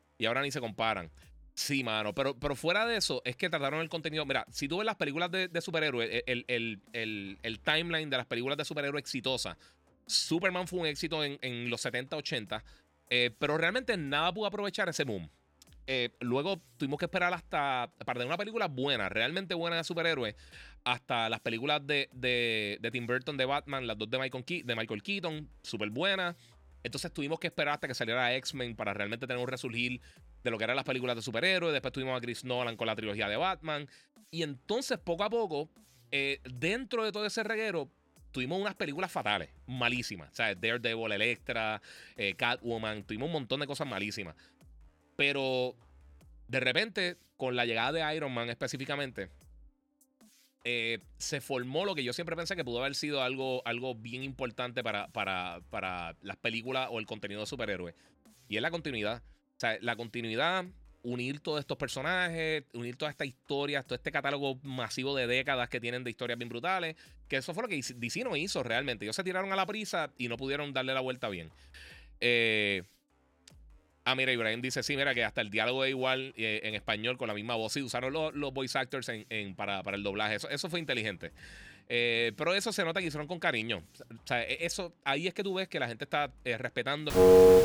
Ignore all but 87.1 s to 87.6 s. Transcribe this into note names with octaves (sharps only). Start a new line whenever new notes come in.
F#2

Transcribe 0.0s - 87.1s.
y ahora ni se comparan. Sí, mano, pero, pero fuera de eso, es que trataron el contenido. Mira, si tú ves las películas de, superhéroes, el, el, timeline de las películas de superhéroes exitosas, Superman fue un éxito en, los 70, 80, eh, pero realmente nada pudo aprovechar ese boom. Eh, luego tuvimos que esperar hasta, para de una película buena, realmente buena de superhéroes, hasta las películas de, de, Tim Burton de Batman, las dos de Michael, de Michael Keaton, súper buenas. Entonces tuvimos que esperar hasta que saliera X-Men para realmente tener un resurgir de lo que eran las películas de superhéroes. Después tuvimos a Chris Nolan con la trilogía de Batman. Y entonces, poco a poco, eh, dentro de todo ese reguero, tuvimos unas películas fatales, malísimas. O sea, Daredevil, Electra, eh, Catwoman, tuvimos un montón de cosas malísimas. Pero de repente, con la llegada de Iron Man específicamente, eh, se formó lo que yo siempre pensé que pudo haber sido algo, algo bien importante para, para, para las películas o el contenido de superhéroes. Y es la continuidad. O sea, la continuidad, unir todos estos personajes, unir toda esta historia, todo este catálogo masivo de décadas que tienen de historias bien brutales. Que eso fue lo que DC no hizo realmente. Ellos se tiraron a la prisa y no pudieron darle la vuelta bien. Eh, Ah, mira, Ibrahim dice, sí, mira, que hasta el diálogo es igual eh, en español con la misma voz. Sí, usaron los, voice actors en, para, el doblaje. Eso, eso fue inteligente. Eh, pero eso se nota que hicieron con cariño. O sea, e, eso, ahí es que tú ves que la gente está eh, respetando